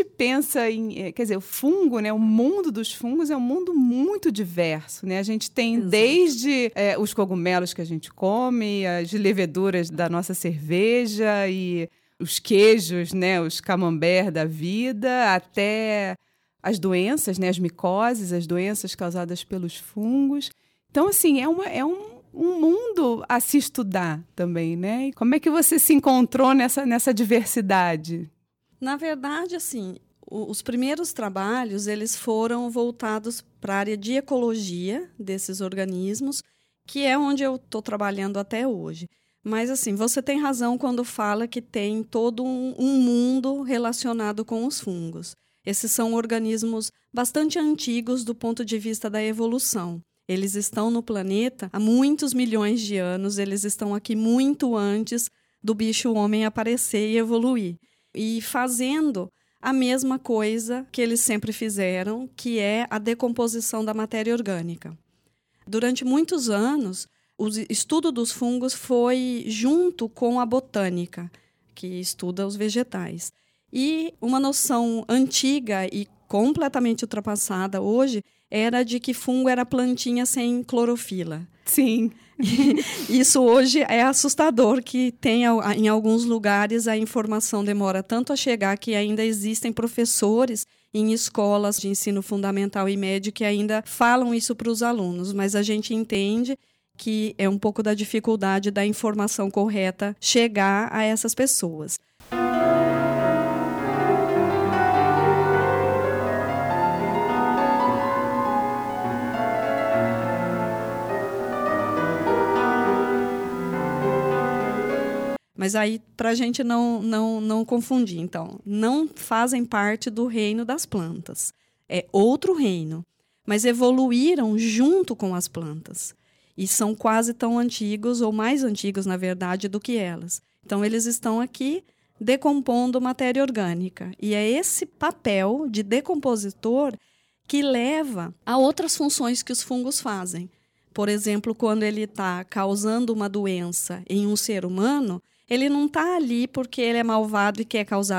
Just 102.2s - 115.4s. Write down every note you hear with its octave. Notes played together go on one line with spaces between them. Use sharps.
B3 F4
E4
C#3
D#4
C#3
E4
E4
F#3 D#4
B3
C#3 G#4
G4
F#4
F4
G3 E4
F4
G2
G4
G2
F#4
D3 G4
A#4
G3
B4
G2 B4
C5
G#3 C5
C#5
B3
E5
D#5
C#3
F5
F3 A5
G#3
A#5
B3
C#4 A5
B5
B2
C6
B2
C6
G#3 G#5
C#4
F#5
B2
A3 F5
E5
C#4
E5
A#2
F3
A3
C#4
G3 D#5
B3
D5
G#2 D#5
D5
E3 B4
G3 A#4
B3 B4
G3
B3
F2
D3 C5
G3 C5
B3 B4
G#3
C#4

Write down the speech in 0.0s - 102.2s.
pensa em, eh, quer dizer, o fungo, né? O mundo dos fungos é um mundo muito diverso, né? A gente tem Exato. desde é, os cogumelos que a gente come, as leveduras da nossa cerveja e os queijos, né? Os camembert da vida, até as doenças, né? As micoses, as doenças causadas pelos fungos. Então, assim, é, uma, é um, um mundo a se estudar também, né? E como é que você se encontrou nessa, nessa diversidade? Na verdade, assim, os primeiros trabalhos eles foram voltados para a área de ecologia desses organismos, que é onde eu estou trabalhando até hoje. Mas assim, você tem razão quando fala que tem todo um, um, mundo relacionado com os fungos. Esses são organismos bastante antigos do ponto de vista da evolução. Eles estão no planeta há muitos milhões de anos, eles estão aqui muito antes do bicho-homem aparecer e evoluir. E fazendo a mesma coisa que eles sempre fizeram, que é a decomposição da matéria orgânica. Durante muitos anos, o estudo dos fungos foi junto com a botânica, que estuda os vegetais. E uma noção antiga e completamente ultrapassada hoje era de que fungo era plantinha sem clorofila. Sim. Isso hoje é assustador que tem em alguns lugares a informação demora tanto a chegar que ainda existem professores em escolas de ensino fundamental e médio que ainda falam isso para os alunos, mas a gente entende que é um pouco da dificuldade da informação correta chegar a essas pessoas.